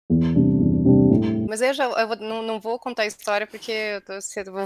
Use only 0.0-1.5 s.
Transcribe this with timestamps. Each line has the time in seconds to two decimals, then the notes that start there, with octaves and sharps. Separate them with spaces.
0.10 E2
0.35 C3 G3 D4
0.60 E2
0.85 C3 G3 D4
1.10 A2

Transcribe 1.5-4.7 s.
Mas eu já eu vou, não, não, vou contar a história porque eu, tô, eu